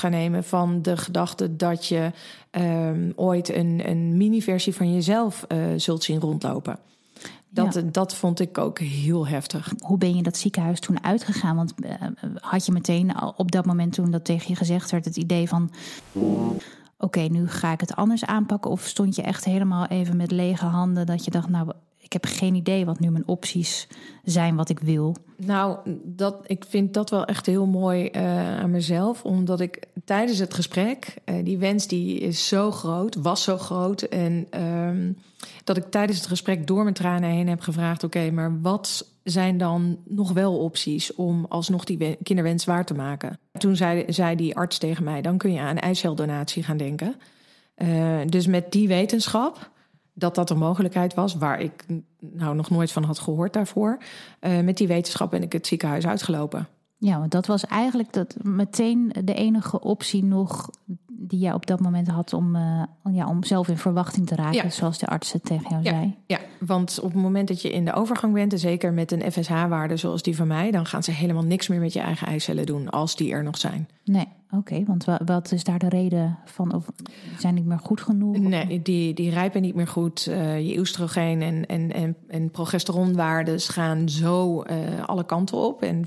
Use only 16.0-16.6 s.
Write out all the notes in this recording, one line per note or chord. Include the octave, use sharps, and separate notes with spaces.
G2
G#2 E3 G3 A#3
A#2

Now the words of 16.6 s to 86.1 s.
oké, okay, nu ga ik het anders aanpakken? Of stond je echt helemaal even met lege handen dat je dacht, nou, ik heb geen idee wat nu mijn opties zijn, wat ik wil. Nou, dat, ik vind dat wel echt heel mooi uh, aan mezelf. Omdat ik tijdens het gesprek, uh, die wens die is zo groot, was zo groot. En um, dat ik tijdens het gesprek door mijn tranen heen heb gevraagd: oké, maar wat zijn dan nog wel opties om alsnog die kinderwens waar te maken? Toen zei, zei die arts tegen mij: dan kun je aan eiceldonatie gaan denken. Uh, dus met die wetenschap dat dat een mogelijkheid was, waar ik nou nog nooit van had gehoord daarvoor. Uh, met die wetenschap ben ik het ziekenhuis uitgelopen. Ja, want dat was eigenlijk dat meteen de enige optie nog die jij op dat moment had om, uh, ja, om zelf in verwachting te raken, ja. zoals de arts het tegen jou ja. zei. Ja, want op het moment dat je in de overgang bent, en zeker met een FSH-waarde zoals die van mij, dan gaan ze helemaal niks meer met je eigen eicellen doen, als die er nog zijn. Nee, oké, want wat is daar de reden van? Of zijn niet meer goed genoeg? Nee, die, die rijpen niet meer goed. Uh, je oestrogeen en, en, en, en progesteronwaardes gaan zo uh, alle kanten op en